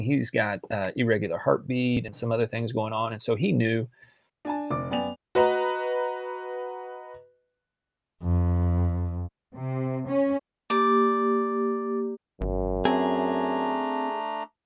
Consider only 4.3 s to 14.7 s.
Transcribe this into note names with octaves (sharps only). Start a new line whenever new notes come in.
D4 G#5 A5
F1 D5 D6
F#2 B3 D5 G5 G#5 F7
F#4 B4 D#5 A#5
F2
C3
C#4
A#3 G4 D5
G#1 F#2
A3 C4 D4 G#4 A#5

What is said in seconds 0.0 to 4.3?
He's got uh, irregular heartbeat and some other things going on, and so he knew.